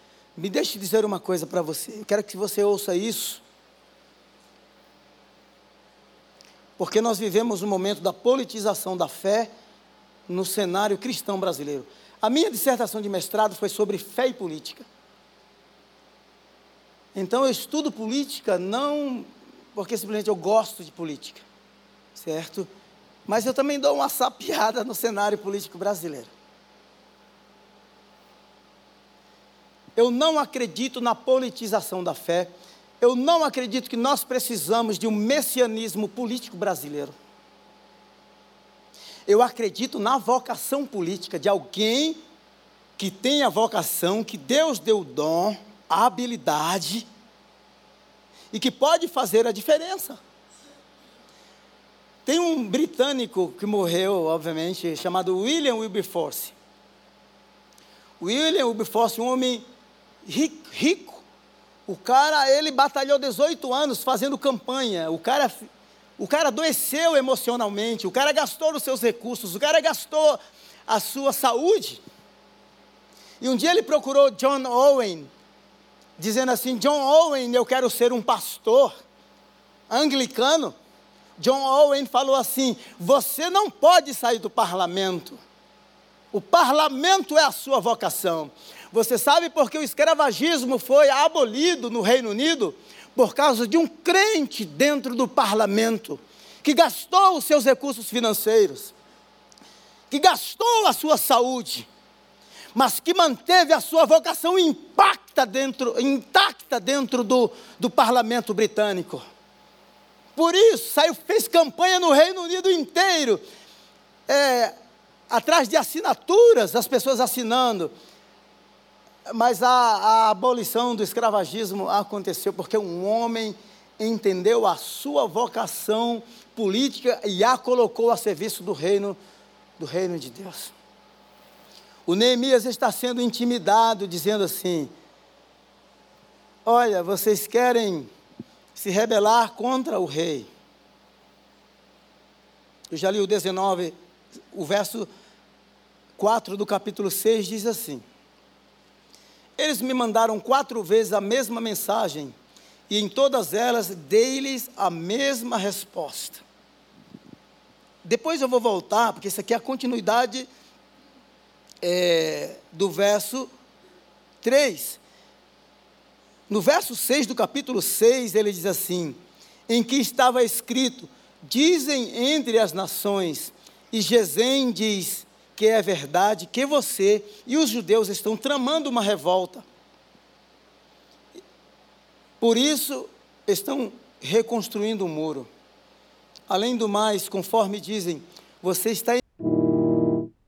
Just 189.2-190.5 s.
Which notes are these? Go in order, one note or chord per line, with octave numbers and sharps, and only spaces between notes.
F#2 A#2 D#3 G3 D#4 E4